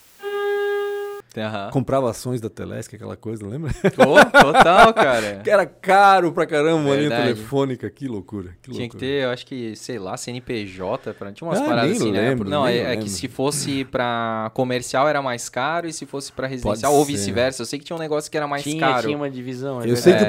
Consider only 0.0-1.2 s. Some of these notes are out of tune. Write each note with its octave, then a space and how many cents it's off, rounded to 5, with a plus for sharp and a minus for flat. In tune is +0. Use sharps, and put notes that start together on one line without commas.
G#4 -35